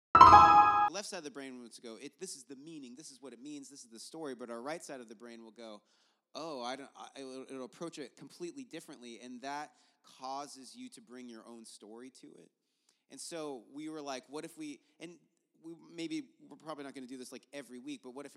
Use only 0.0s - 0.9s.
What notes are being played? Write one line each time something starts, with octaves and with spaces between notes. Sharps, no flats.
E6
C6
D#6
G#5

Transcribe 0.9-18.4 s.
left side of the brain wants to go, it, this is the meaning, this is what it means, this is the story. But our right side of the brain will go, oh, I don't, I, it'll, it'll approach it completely differently. And that causes you to bring your own story to it. And so we were like, what if we, and we maybe we're probably not going to do this like every week, but what if